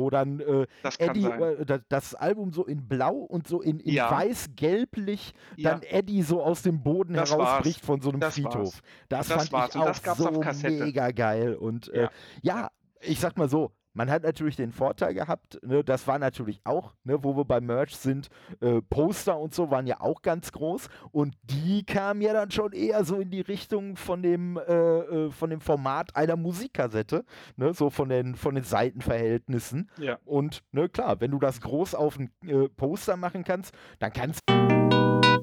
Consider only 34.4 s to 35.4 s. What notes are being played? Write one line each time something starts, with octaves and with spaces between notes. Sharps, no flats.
B2 G3 A#3 G4
D#4
B4
B4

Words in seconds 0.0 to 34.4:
wo dann äh, das, Eddie, äh, das, das, Album so in Blau und so in, in ja. weiß-gelblich ja. dann Eddie so aus dem Boden herausbricht von so einem Friedhof. Das, fand ich auch so mega geil. Und äh, ja, ich sag mal so, man hat natürlich den Vorteil gehabt, ne, das war natürlich auch, ne, wo wir bei Merch sind, äh, Poster und so waren ja auch ganz groß und die kamen ja dann schon eher so in die Richtung von dem, äh, äh, von dem Format einer Musikkassette, ne, so von den, von den Seitenverhältnissen. Ja. Und ne, klar, wenn du das groß auf ein äh, Poster machen kannst, dann kannst